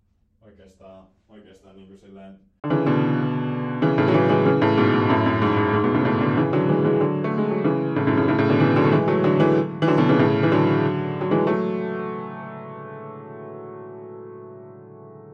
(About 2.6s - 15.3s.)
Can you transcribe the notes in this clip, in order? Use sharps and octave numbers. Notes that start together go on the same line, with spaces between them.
D3
C#3 E3
B2 D3
C#3 E3
A2 C#3
F#3
C#3 E3
E3 G#3
C#3 E3
A2 C#3
G#2 B2
G#2
F#2 A2
F#2
G#2
G#2
G#2
G#2 B2
A2 C#3
A2 C#3
B2 D3
C#3 E3
D3 F#3
E3 G#3
E3 G#3
D3 F#3
A3
G#3
F#3
C#3 E3
A2 C#3
F#2 A2
A2 C#3
A2 C#3
A2 C#3
B2 D3
C#3 E3
D3 F#3
A3
E3 G#3
F#3 A3
D3 F#3
E3 G#3
E3
D3 F#3
B2 D3
C#3 E3
A2 C#3
E3
D3 F#3
F#3
E3 G#3
F#3 A3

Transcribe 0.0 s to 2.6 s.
oikeastaan, oikeastaan niin kuin silleen